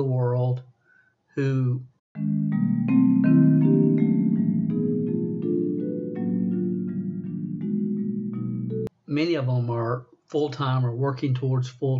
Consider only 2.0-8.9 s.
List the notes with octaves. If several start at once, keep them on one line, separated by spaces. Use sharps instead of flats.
D#3 G#3 C#4
B2 G3 A#3
F#3 A3 C4
D#3 G3 C4 E4
F3 A#3 D4 G4
F#3 A3 C#4
A2 E3 G3
B2 F#3 B3 D#4 G#4
F3 A3 C4 F4
F#3 A3 D4 F4 A4
A3 D4 F#4 B4
A2 F#3 A#3 C#4
D3 F#3 A#3 D4 F4
C#3 E3 G3
D#3 F#3 A#3 D4
G#3 B3 D#4 F#4
B2 G3 A#3
B2 F#3 A#3 D#4
F#4 A4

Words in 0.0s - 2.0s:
world, who